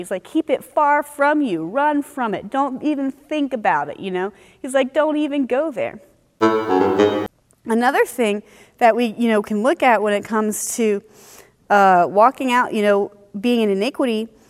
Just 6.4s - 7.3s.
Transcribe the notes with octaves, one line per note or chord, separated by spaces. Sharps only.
A2
F#2
G2
G#2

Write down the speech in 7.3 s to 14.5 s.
Another thing that we, you know, can look at when it comes to uh, walking out, you know, being in iniquity